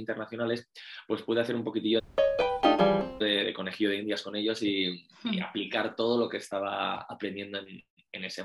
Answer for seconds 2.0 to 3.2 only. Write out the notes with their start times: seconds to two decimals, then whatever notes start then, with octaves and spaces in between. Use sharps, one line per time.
2.18 C#5 D#5
2.39 B4 G5 B5
2.63 A3 D4 D#4 F4 G4
2.79 E3 F3 G3 F4 G#4
3.01 C4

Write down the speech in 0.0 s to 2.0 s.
internacionales, pues pude hacer un poquitillo